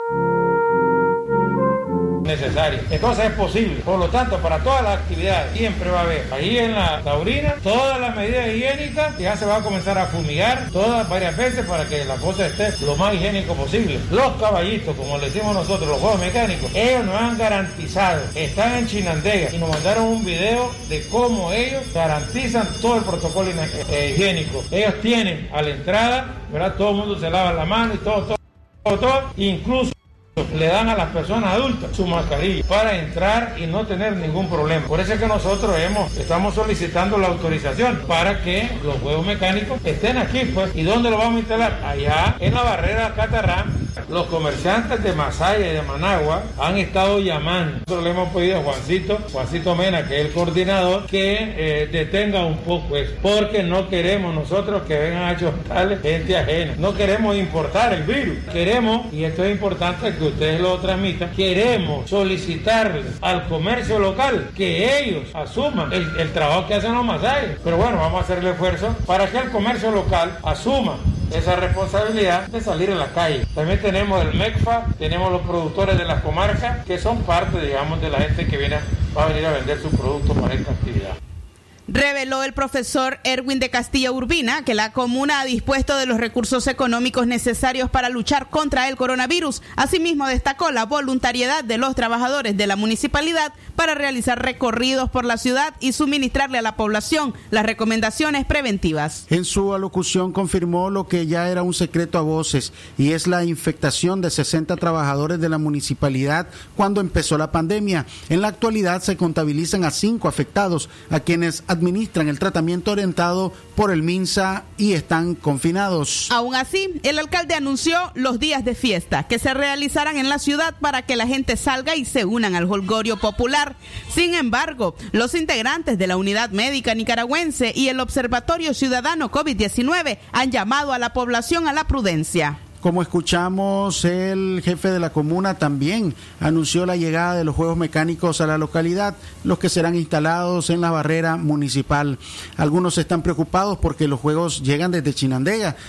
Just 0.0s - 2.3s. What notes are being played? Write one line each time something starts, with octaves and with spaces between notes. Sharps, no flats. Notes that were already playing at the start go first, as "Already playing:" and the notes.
Already playing: A#4
C#2 C#3 F3
F2 C3 D#3 F#3
C#2 C#3 F#3 A#4
C5
F2 C#3 F#3 A4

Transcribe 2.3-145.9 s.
necesaria. Entonces es posible. Por lo tanto, para todas las actividades siempre va a haber ahí en la taurina todas las medidas higiénicas ya se va a comenzar a fumigar todas varias veces para que la cosa esté lo más higiénico posible. Los caballitos, como le decimos nosotros, los juegos mecánicos, ellos nos han garantizado están en Chinandega y nos mandaron un video de cómo ellos garantizan todo el protocolo eh, higiénico. Ellos tienen a la entrada, ¿verdad? Todo el mundo se lava la mano y todo, todo, todo, incluso le dan a las personas adultas su mascarilla para entrar y no tener ningún problema. Por eso es que nosotros hemos, estamos solicitando la autorización para que los juegos mecánicos estén aquí, pues. ¿Y dónde lo vamos a instalar? Allá en la barrera Catarrán. Los comerciantes de Masaya y de Managua han estado llamando. Nosotros le hemos pedido a Juancito, Juancito Mena, que es el coordinador, que eh, detenga un poco eso, porque no queremos nosotros que vengan a choctarle gente ajena. No queremos importar el virus. Queremos, y esto es importante que ustedes lo transmitan, queremos solicitarle al comercio local que ellos asuman el, trabajo que hacen los masayas. Pero bueno, vamos a hacer el esfuerzo para que el comercio local asuma esa responsabilidad de salir a la calle. También tenemos el MECFA, tenemos los productores de las comarcas, que son parte, digamos, de la gente que viene, va a venir a vender sus productos para esta actividad. Reveló el profesor Erwin de Castilla Urbina que la comuna ha dispuesto de los recursos económicos necesarios para luchar contra el coronavirus. Asimismo, destacó la voluntariedad de los trabajadores de la municipalidad para realizar recorridos por la ciudad y suministrarle a la población las recomendaciones preventivas. En su alocución confirmó lo que ya era un secreto a voces y es la infectación de 60 trabajadores de la municipalidad cuando empezó la pandemia. En la actualidad se contabilizan a cinco afectados, a quienes administran el tratamiento orientado por el MINSA y están confinados. Aún así, el alcalde anunció los días de fiesta que se realizarán en la ciudad para que la gente salga y se unan al holgorio popular. Sin embargo, los integrantes de la Unidad Médica Nicaragüense y el Observatorio Ciudadano COVID-19 han llamado a la población a la prudencia. Como escuchamos, el jefe de la comuna también anunció la llegada de los juegos mecánicos a la localidad, los que serán instalados en la barrera municipal. Algunos están preocupados porque los juegos llegan desde Chinandega,